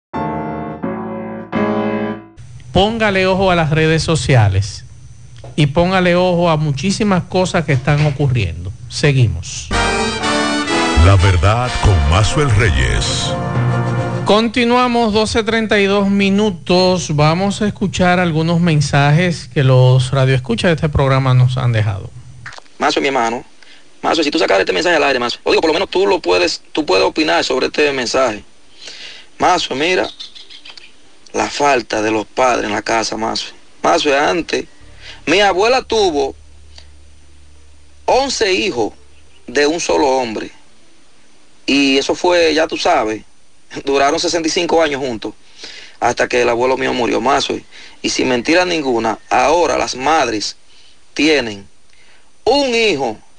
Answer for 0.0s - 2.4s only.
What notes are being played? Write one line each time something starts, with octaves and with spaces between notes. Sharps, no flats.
E1 D#2 D#3 A3 A5
A1 A2 F#3
A1 A2 G#3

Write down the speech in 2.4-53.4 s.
póngale ojo a las redes sociales y póngale ojo a muchísimas cosas que están ocurriendo. Seguimos. La verdad con Mazuel Reyes. Continuamos 12.32 minutos. Vamos a escuchar algunos mensajes que los radioescuchas de este programa nos han dejado. Mazo, mi hermano. Mazo, si tú sacas este mensaje al aire, Mazo, o digo, por lo menos tú lo puedes, tú puedes opinar sobre este mensaje. Mazo, mira, la falta de los padres en la casa, más. Más antes, mi abuela tuvo 11 hijos de un solo hombre. Y eso fue, ya tú sabes, duraron 65 años juntos hasta que el abuelo mío murió más hoy. Y sin mentira ninguna, ahora las madres tienen un hijo